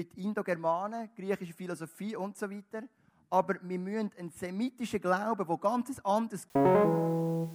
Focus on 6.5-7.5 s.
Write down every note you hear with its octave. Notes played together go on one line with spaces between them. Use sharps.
C#3
F#3
G#3
E3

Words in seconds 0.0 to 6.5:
die Indogermanen, griechische Philosophie und so weiter, aber wir müssen einen semitischen Glauben, der ganz anderes